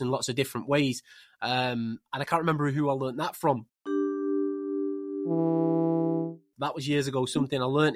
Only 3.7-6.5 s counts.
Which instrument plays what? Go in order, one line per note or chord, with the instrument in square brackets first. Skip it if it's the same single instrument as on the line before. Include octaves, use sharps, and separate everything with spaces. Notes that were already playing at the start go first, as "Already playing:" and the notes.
[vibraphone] D4 G4
[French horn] E3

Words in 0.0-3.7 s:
and lots of different ways. Um, and I can't remember who I learned that from.